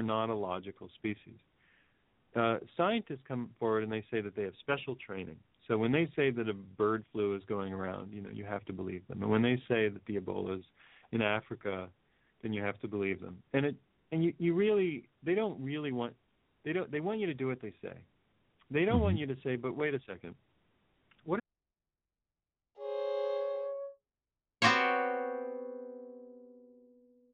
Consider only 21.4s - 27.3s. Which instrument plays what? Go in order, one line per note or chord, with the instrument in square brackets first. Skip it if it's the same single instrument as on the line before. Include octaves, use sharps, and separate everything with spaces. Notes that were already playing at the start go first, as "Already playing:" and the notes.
[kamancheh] G#4 C5 [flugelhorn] C#5
[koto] B3 C4 F#4 G4 C5 C#5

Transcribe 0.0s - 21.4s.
not a logical species. Uh, scientists come forward and they say that they have special training. So when they say that a bird flu is going around, you know, you have to believe them. And when they say that the Ebola is in Africa, then you have to believe them. And it and you you really they don't really want they don't they want you to do what they say. They don't want you to say, but wait a second. What